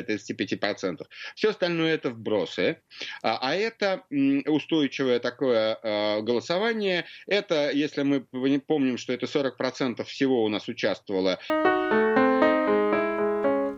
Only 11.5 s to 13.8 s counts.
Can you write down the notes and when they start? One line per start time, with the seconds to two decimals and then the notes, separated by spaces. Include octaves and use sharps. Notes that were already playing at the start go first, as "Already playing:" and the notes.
Already playing: D#4
11.65 F#4
11.91 A3
12.16 C4
12.42 D#4
12.67 G#3
12.93 E4
13.18 G#3
13.44 C#4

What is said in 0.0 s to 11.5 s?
35%. Все остальное это вбросы. А, а это устойчивое такое а, голосование. Это, если мы помним, что это 40% всего у нас участвовало,